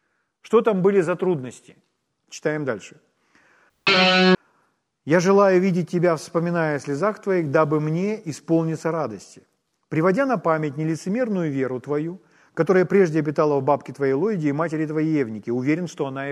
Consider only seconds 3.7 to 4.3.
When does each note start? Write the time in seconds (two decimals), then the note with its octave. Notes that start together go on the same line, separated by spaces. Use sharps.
3.88 G3
3.93 F#3